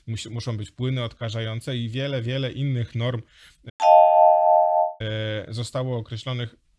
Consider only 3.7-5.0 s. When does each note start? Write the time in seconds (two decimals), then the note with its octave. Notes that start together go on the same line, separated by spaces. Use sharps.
3.80 D#5 F5 G5 A5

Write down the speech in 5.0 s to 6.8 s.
zostało określonych